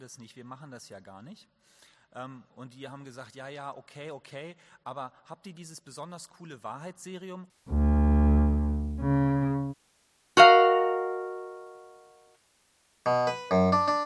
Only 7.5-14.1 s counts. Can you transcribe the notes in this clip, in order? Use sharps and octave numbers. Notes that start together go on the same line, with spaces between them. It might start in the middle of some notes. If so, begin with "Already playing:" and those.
D2
C#3
F#4 A#4 D#5 F5
B2
B4
F#2
D4
D4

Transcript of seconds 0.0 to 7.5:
das nicht, wir machen das ja gar nicht. Ähm, und die haben gesagt, ja, ja, okay, okay, aber habt ihr dieses besonders coole Wahrheitsserium